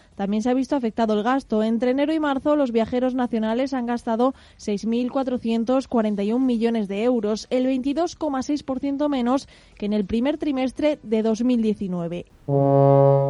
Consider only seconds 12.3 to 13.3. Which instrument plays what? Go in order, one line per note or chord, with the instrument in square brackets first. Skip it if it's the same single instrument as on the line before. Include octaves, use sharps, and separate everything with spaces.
[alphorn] C#3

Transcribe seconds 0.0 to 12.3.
también se ha visto afectado el gasto. Entre enero y marzo, los viajeros nacionales han gastado 6.441 millones de euros, el 22,6% menos que en el primer trimestre de 2019.